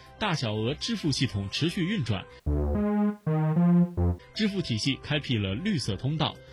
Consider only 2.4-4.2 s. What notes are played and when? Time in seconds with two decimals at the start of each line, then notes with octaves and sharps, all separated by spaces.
2.46 D2
2.75 G#3
3.26 D#3
3.56 F3
3.97 F2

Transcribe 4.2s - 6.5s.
支付体系开辟了绿色通道，